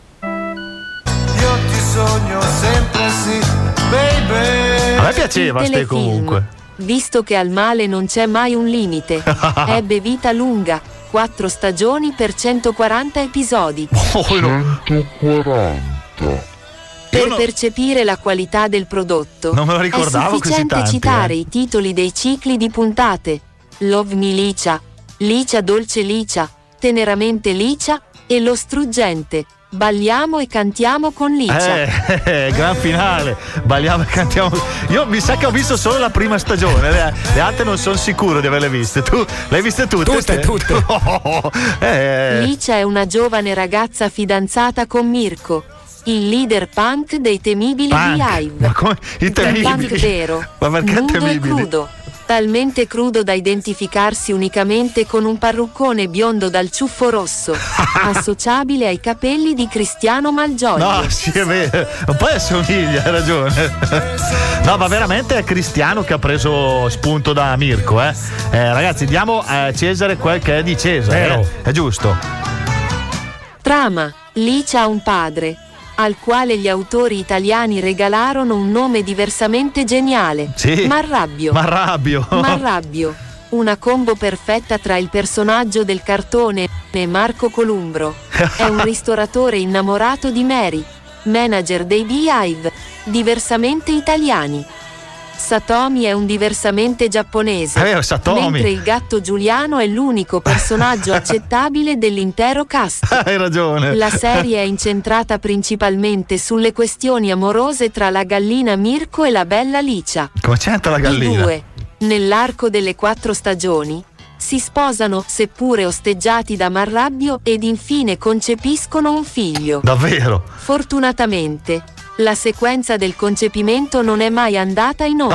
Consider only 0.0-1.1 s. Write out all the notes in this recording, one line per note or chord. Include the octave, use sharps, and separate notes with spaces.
G3 E4 E5
F#6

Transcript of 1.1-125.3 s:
Io ti sogno sempre sì, baby. A me piaceva ste comunque. Visto che al male non c'è mai un limite. Ebbe vita lunga, quattro stagioni per 140 episodi. Oh, 140. Per percepire la qualità del prodotto, Non me lo ricordavo è così sufficiente tanti, citare eh. i titoli dei cicli di puntate: Love Me Licia, Licia Dolce Licia, Teneramente Licia e Lo Struggente. Balliamo e cantiamo con Licia. Eh, eh, gran finale. Balliamo e cantiamo. Io mi sa che ho visto solo la prima stagione. Le, le altre non sono sicuro di averle viste. Tu le hai viste tutte? Tutte, tutte. Oh, eh. Licia è una giovane ragazza fidanzata con Mirko, il leader punk dei temibili Punk? Beehive. Ma come i Il temibili? punk vero, Ma perché nudo e temibili? crudo. Talmente crudo da identificarsi unicamente con un parruccone biondo dal ciuffo rosso, associabile ai capelli di Cristiano Malgioglio. No, sì, è vero. Un po' assomiglia, hai ragione. No, ma veramente è Cristiano che ha preso spunto da Mirko, eh. Eh, ragazzi, diamo a Cesare quel che è di Cesare. Vero. eh. È giusto. Trama: Licia ha un padre, al quale gli autori italiani regalarono un nome diversamente geniale. Sì. Marrabbio. Marrabbio. Marrabbio. Una combo perfetta tra il personaggio del cartone e Marco Columbro. È un ristoratore innamorato di Mary, manager dei Beehive, diversamente italiani. Satomi è un diversamente giapponese. È vero, Satomi. Mentre il gatto Giuliano è l'unico personaggio accettabile dell'intero cast. Hai ragione. La serie è incentrata principalmente sulle questioni amorose tra la gallina Mirko e la bella Licia. Come c'entra la I gallina? due, nell'arco delle quattro stagioni, si sposano, seppure osteggiati da Marrabbio, ed infine concepiscono un figlio. Davvero? Fortunatamente, la sequenza del concepimento non è mai andata in onda.